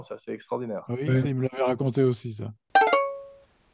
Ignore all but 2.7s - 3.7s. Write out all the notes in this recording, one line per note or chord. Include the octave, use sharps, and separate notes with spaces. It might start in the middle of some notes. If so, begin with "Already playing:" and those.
G5
A4
F5
C#5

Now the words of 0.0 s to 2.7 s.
Ça, c'est extraordinaire. Oui, Ouais. ça, il me l'avait raconté aussi, ça.